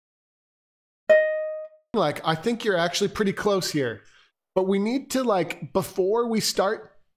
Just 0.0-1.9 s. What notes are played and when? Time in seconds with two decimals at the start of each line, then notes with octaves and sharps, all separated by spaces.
1.09 D#5